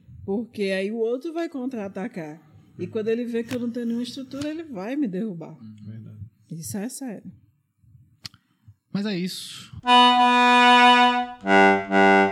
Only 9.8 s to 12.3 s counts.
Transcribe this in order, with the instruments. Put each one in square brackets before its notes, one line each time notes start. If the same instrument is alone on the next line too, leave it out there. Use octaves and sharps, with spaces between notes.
[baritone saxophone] B3
B3
G2
G2